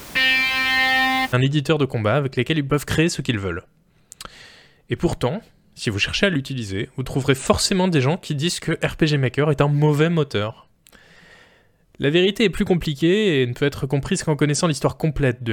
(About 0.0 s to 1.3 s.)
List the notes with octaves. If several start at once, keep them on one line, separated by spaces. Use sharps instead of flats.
C4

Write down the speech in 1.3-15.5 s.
un éditeur de combat avec lesquels ils peuvent créer ce qu'ils veulent. Et pourtant, si vous cherchez à l'utiliser, vous trouverez forcément des gens qui disent que RPG Maker est un mauvais moteur. La vérité est plus compliquée et ne peut être comprise qu'en connaissant l'histoire complète de